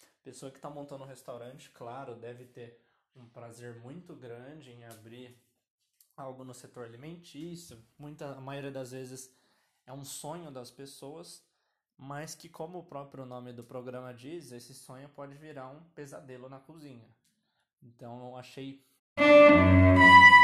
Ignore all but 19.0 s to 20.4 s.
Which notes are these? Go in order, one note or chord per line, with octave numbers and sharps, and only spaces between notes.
D4
F#2
B5